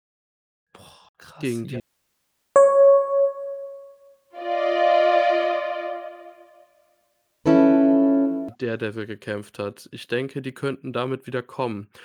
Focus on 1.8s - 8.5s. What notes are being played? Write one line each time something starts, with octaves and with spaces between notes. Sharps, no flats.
C#5
F4 D5 D#5
F3 C#4 E4 A4 B4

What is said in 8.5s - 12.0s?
die Daredevil gekämpft hat. Ich denke, die könnten damit wieder kommen,